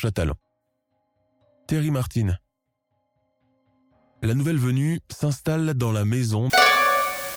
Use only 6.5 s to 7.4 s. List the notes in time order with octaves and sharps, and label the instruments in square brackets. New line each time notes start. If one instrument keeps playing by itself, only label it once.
[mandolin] F#5
D5
C#5
D6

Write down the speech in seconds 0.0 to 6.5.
à talons. Terry Martin, la nouvelle venue s'installe dans la maison